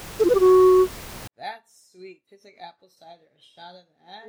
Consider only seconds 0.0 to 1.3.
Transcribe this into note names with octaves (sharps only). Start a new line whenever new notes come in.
A4
F4
B4
G4
F#4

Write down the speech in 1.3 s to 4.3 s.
That's sweet. Tastes like apple cider. A shot of that.